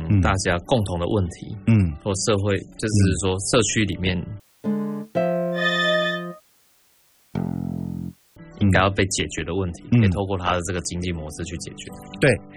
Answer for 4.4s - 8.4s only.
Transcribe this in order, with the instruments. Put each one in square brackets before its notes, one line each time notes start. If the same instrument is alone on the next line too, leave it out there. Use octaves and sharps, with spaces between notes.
[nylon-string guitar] D3 G#3
F3 E5
[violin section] D#5 A6
[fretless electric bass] F1